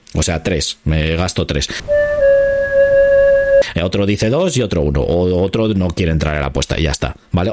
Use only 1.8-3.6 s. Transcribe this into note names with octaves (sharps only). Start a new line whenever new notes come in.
D5
C#5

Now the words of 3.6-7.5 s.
Eh, otro dice dos y otro uno, o otro no quiere entrar en la apuesta y ya está, ¿vale?